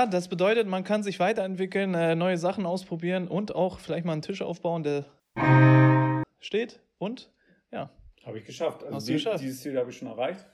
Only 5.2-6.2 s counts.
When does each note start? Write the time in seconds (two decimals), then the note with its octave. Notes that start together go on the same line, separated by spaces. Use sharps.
5.37 C3 D#4